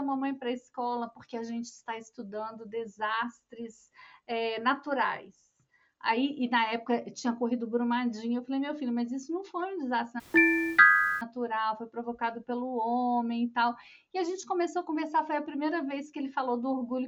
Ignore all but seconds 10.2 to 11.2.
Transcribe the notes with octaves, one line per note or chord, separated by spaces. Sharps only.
E4 A6 D7
D#6 F6 G6 G#6 B6